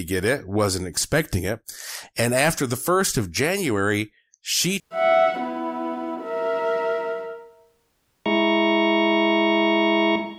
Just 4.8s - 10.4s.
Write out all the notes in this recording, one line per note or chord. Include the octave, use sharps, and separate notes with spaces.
E5 F#5
B3 E4
A#4 E5
G#3 E4 A#5 C#6